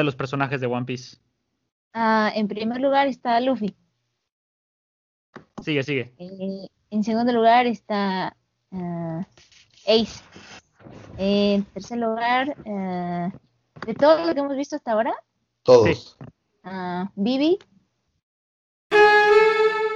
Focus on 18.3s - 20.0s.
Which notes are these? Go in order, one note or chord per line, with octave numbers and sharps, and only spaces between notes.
G#4
A4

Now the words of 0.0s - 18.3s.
los personajes de One Piece? Ah, en primer lugar está Luffy. Sigue, sigue. Eh, en segundo lugar está ah, Ace. En tercer lugar, ah, de todo lo que hemos visto hasta ahora, Todos. ah, Vivi.